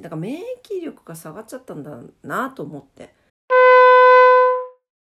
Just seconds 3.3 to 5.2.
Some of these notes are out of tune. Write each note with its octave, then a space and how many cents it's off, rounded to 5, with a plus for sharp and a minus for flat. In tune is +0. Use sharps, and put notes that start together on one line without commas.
B4 +35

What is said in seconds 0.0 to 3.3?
だから免疫力が下がっちゃったんだなと思って。